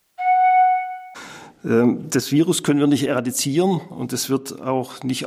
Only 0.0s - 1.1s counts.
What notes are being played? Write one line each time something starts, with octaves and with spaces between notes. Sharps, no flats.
F#5